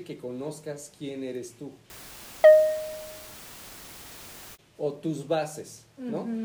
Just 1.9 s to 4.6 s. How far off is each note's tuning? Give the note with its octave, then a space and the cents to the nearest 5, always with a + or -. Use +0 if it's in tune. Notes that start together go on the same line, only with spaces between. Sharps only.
D#5 -5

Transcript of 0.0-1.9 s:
que conozcas quién eres tú